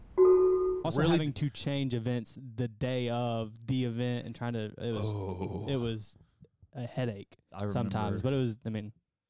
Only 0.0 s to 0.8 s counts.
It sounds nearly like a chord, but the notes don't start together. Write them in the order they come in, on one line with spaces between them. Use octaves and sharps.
F#4 E4 A4